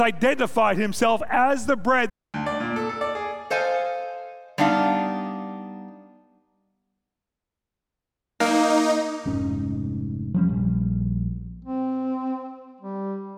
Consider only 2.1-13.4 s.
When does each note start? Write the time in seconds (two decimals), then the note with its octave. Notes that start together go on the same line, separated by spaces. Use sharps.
2.34 D2
2.46 D5
2.60 A#2
2.76 A4
2.89 A4
3.01 D5
3.15 G#4
3.50 A4 C5 D#5 F5 G#5
4.58 G3 B3 D4 D#4 F5
8.40 A#3 D#4
9.25 F1 G#2 C#4
10.34 F3 G3 C#4
10.49 A#1 G3
11.65 C4
12.80 G3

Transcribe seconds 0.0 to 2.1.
identified himself as the bread